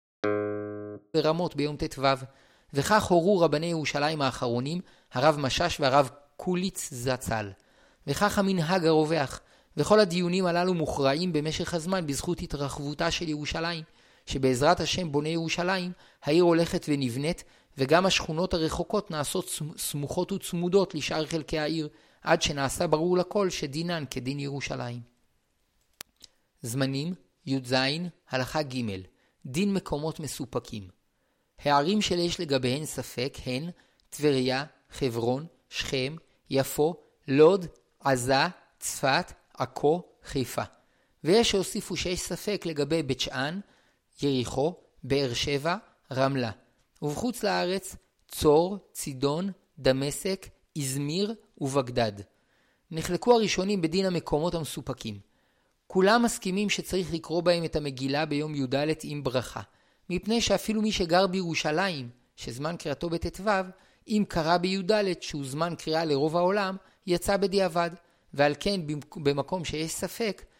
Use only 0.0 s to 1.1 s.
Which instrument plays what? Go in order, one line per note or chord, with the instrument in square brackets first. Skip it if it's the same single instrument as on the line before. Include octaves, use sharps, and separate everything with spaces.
[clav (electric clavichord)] G#2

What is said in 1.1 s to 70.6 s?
ורמות ביום ט"ו. וכך הורו רבני ירושלים האחרונים, הרב משאש והרב קוליץ זצ"ל. וכך המנהג הרווח, וכל הדיונים הללו מוכרעים במשך הזמן בזכות התרחבותה של ירושלים, שבעזרת השם בוני ירושלים, העיר הולכת ונבנית, וגם השכונות הרחוקות נעשות סמוכות וצמודות לשאר חלקי העיר, עד שנעשה ברור לכל שדינן כדין ירושלים. זמנים י"ז הלכה ג' דין מקומות מסופקים. הערים שיש לגביהן ספק הן טבריה, חברון, שכם, יפו, לוד, עזה, צפת, עכו, חיפה. ויש שהוסיפו שיש ספק לגבי בית שאן, יריחו, באר שבע, רמלה. ובחוץ לארץ צור, צידון, דמשק, איזמיר ובגדד. נחלקו הראשונים בדין המקומות המסופקים. כולם מסכימים שצריך לקרוא בהם את המגילה ביום י"ד עם ברכה, מפני שאפילו מי שגר בירושלים, שזמן קריאתו בט"ו, אם קרא בי"ד, שהוא זמן קריאה לרוב העולם, יצא בדיעבד, ועל כן במקום שיש ספק,